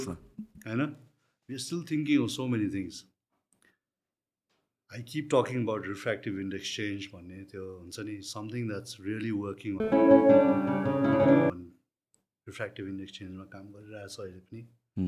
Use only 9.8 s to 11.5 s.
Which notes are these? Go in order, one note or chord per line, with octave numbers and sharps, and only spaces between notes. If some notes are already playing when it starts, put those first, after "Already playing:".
Already playing: A3
C#4 E4
C#4
G3 D4
C#3
C#3
C#3
C#3 E4
D4
E3 C#4
D4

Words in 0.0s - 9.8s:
Yes, I know. We're still thinking of so many things. I keep talking about refractive index change भन्ने त्यो हुन्छ नि something that's really working